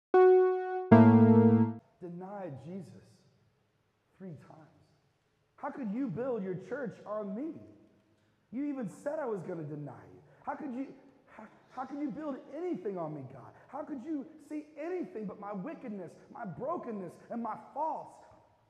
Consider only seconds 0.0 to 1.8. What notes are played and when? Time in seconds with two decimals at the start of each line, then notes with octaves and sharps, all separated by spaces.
0.14 F#4
0.91 A2 A3 A#3